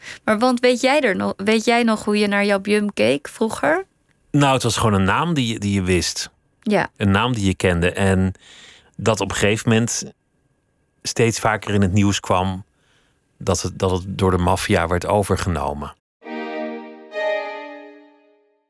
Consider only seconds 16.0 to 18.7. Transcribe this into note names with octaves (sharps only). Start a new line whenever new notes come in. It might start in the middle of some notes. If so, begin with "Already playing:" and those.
A#3 D#4 G4
D4 G#4 D#5